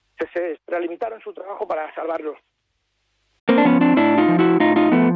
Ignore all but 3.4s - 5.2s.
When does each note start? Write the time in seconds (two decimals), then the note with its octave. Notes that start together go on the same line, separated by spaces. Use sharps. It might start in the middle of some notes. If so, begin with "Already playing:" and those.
3.49 A#3 C4
3.58 D4
3.65 F3 B3 C#4
3.81 C4 D4
3.96 A2 D4 E4
4.18 D#4 F4
4.28 F3
4.39 E4 F#4
4.60 A2 D#4 F4
4.76 D#4 F4
4.92 F3 A3 B3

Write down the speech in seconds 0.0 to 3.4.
se extralimitaron su trabajo para salvarlos.